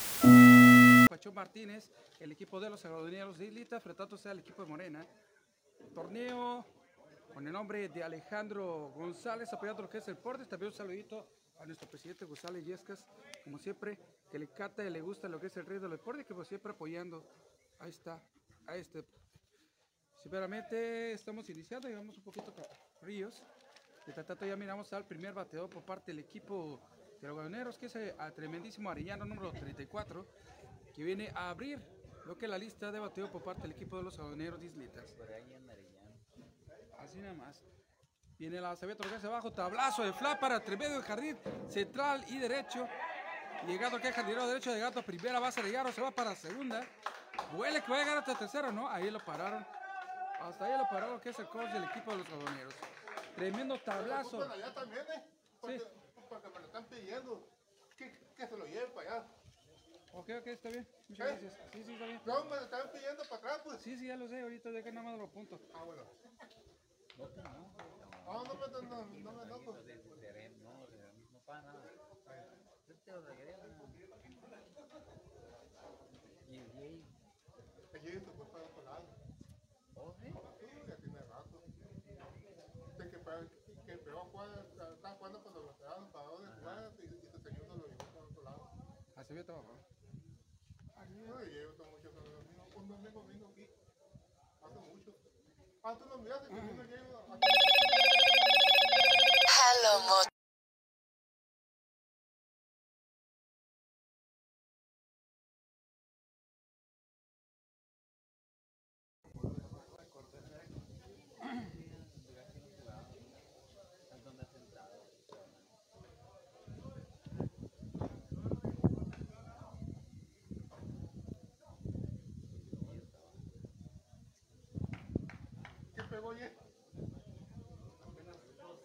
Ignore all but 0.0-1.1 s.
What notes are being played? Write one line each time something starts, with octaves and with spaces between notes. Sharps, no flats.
B2 E5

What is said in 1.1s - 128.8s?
Pachón Martínez, el equipo de los agrodoneros de Islita, enfrentándose al equipo de Morena. Torneo con el nombre de Alejandro González, apoyando lo que es el deporte. También un saludito a nuestro presidente González Yescas, como siempre, que le cata y le gusta lo que es el rey del deporte, que pues siempre apoyando. Ahí está, a este. Sinceramente, estamos iniciando, llevamos un poquito con Ríos. Mientras tanto, ya miramos al primer bateador por parte del equipo de los Gavineros, que es el a tremendísimo Arellano número 34, que viene a abrir lo que es la lista de bateador por parte del equipo de los Gavineros de Islitas. Por ahí en Arellano. Así nada más. Viene la Sabia hacia abajo, tablazo de fla para tremendo del jardín central y derecho. Llegando aquí al jardinero derecho, llegando a primera base de Garo, se va para segunda. Huele que va a llegar hasta tercera, ¿no? Ahí lo pararon. Hasta ahí lo pararon, que es el coach del equipo de los gaboneros. Tremendo tablazo. Allá también, ¿eh? Porque, Sí. Porque me lo están pidiendo. Que, que se lo lleven para allá. Ok, ok, está bien. Muchas ¿Eh? gracias. Sí, sí, está bien. No, me lo están pidiendo para atrás, pues. Sí, sí, ya lo sé. Ahorita de que nada más lo apunto. Ah, bueno. No te enojes, No, no me, no, no, no me no, de, no para nada. Yo te lo regalé, no. Y el Jay, Allí se fue para otro lado. oh, sí. Sí, ya tiene rato. Dice que, para, que a jugar, estaba jugando cuando lo pegaron para donde jugar y, y su señor no lo llevó para otro lado. A Sabia está abajo. No, y llevo todo mucho con los amigos. Un domingo vino aquí. Hace mucho. Ah, tú no que vino aquí. Hello, ¿Qué pegó ayer?